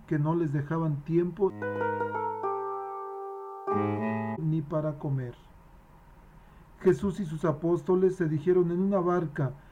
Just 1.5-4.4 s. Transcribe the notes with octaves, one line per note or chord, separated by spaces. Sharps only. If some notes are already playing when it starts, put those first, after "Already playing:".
Already playing: G#2
B4
B4
A#4
A#4
A4
G4
G#2 G4 G#4
A2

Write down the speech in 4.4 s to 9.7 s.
ni para comer. Jesús y sus apóstoles se dijeron en una barca